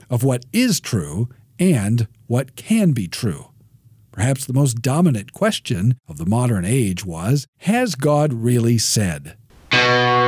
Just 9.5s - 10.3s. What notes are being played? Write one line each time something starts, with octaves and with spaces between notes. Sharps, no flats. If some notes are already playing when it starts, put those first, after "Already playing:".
B2